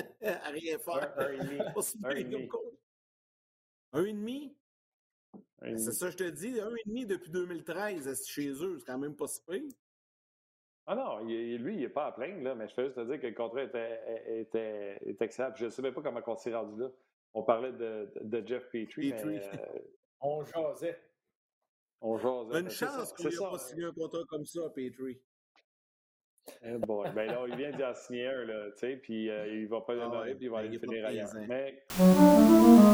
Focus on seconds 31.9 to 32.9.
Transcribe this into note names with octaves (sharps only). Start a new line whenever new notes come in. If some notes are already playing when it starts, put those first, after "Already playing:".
F#3
D4
A3
E4
A#3
G#3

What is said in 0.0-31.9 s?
à rien faire. Un, et demi. un et demi. C'est ça, je te dis, un et demi depuis 2013 chez eux, c'est quand même pas si pire? Ah non, lui, il n'est pas à plaindre, là, mais je fais juste te dire que le contrat était, était, était excellent. Je ne même pas comment on s'est rendu là. On parlait de, de Jeff Petrie. Mais, euh, on jasait. On jasait. Une chance qu'on n'ait pas signé un contrat comme ça, Petrie. Eh bon, ben là, il vient d'y signer un, là, tu sais, puis euh, il va pas le ah puis il va ben, aller finir ailleurs. Mais